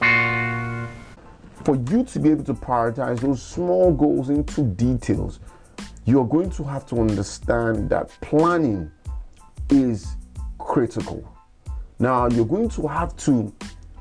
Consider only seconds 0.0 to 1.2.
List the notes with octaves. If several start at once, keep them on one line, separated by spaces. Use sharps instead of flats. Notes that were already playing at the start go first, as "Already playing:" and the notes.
A#2 F4 F#4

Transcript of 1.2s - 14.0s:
For you to be able to prioritize those small goals into details, you're going to have to understand that planning is critical. Now, you're going to have to